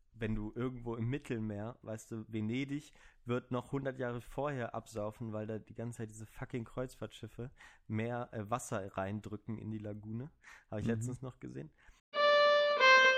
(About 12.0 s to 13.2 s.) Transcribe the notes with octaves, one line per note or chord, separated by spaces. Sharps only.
D5
C5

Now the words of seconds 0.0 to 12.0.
wenn du irgendwo im Mittelmeer, weißt du, Venedig wird noch 100 Jahre vorher absaufen, weil da die ganze Zeit diese fucking Kreuzfahrtschiffe mehr äh, Wasser reindrücken in die Lagune. Habe ich Mhm. letztens noch gesehen.